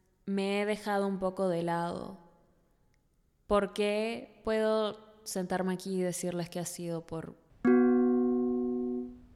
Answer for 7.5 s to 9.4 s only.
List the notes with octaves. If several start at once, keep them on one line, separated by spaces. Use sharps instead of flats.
B3 F#4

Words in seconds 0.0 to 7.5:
me he dejado un poco de lado ¿Por qué puedo sentarme aquí y decirles que ha sido por,